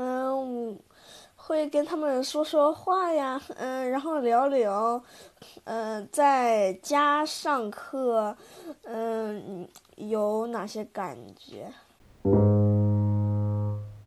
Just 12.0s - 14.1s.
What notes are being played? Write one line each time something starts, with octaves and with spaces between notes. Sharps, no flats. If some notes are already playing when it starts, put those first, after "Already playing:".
G2
G#2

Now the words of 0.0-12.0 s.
嗯，会跟他们说说话呀，嗯，然后聊聊，嗯，在家上课，嗯，有哪些感觉，